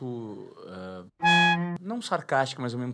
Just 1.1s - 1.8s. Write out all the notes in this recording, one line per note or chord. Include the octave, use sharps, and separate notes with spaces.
F3 G#5